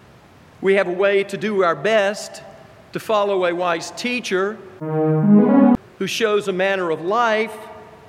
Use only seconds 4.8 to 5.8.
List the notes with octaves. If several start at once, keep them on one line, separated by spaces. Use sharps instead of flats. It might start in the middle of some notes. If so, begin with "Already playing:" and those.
Already playing: D#3
G#3
B3
C#4
B3